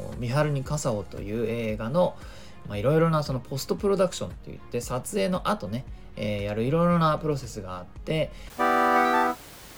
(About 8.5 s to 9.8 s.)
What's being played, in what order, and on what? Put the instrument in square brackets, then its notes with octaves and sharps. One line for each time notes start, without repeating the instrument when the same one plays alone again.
[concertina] B3 E4 G4 D5
F#5
G5
A5